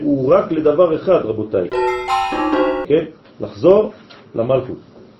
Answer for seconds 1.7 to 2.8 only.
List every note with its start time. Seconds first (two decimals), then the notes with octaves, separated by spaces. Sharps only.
1.72 F#4 B4 A5
1.87 E6 C7
2.08 G5 A5 B5 C6 E6 D#7
2.32 D4 D#4 F4
2.52 D4 F#4 C5